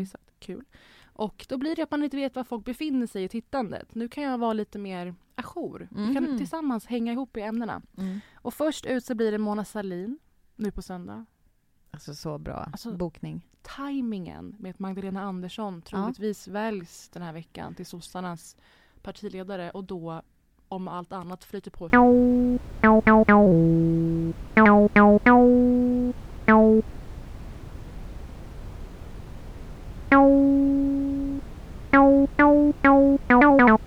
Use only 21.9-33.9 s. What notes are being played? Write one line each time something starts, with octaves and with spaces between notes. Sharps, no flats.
B3
A3
A3
G#3
F#3
E3
A3
G#3
G#3
B3
A3
C#4
C#4
D4
C#4
B3
D4
C#4
B3
A3